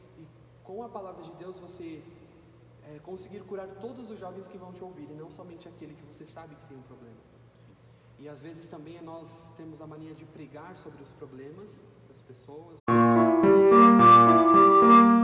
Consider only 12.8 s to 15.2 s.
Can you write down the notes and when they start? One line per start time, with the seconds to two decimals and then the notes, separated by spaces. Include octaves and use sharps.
12.88 A#2 C#6
13.16 E4
13.43 G3
13.71 A#3 D6
13.99 A#2 D6
14.27 E4 D6
14.54 G3 D6
14.82 A#3 D6